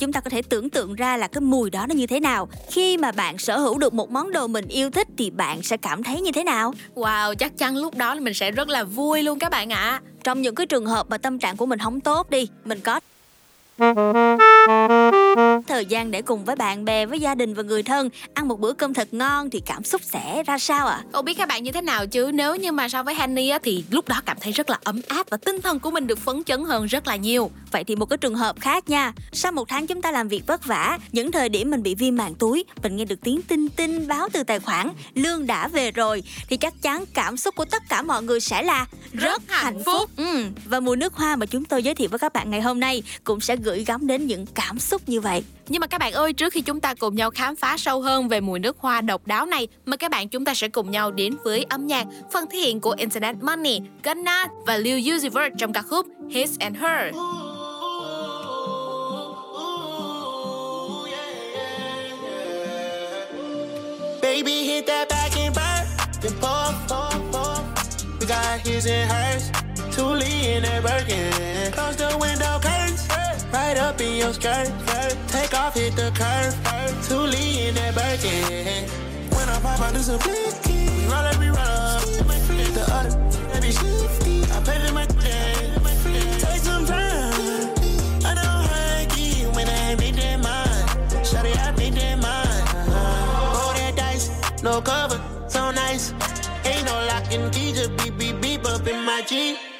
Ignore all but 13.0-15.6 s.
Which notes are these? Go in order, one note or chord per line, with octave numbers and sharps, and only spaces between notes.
A#3
G#3
A#3
A4
A3
A#3
G4
A#3